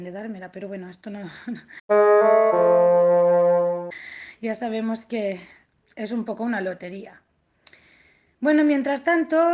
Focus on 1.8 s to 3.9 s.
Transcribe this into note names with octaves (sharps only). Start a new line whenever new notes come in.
G#3
A3
F3